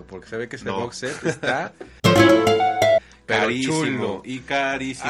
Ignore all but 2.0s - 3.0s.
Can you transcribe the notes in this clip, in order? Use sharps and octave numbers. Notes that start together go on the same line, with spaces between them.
D3 F3 C5
C#4 E4 F4 F5
E4 A4
F5
F#5
E5 F5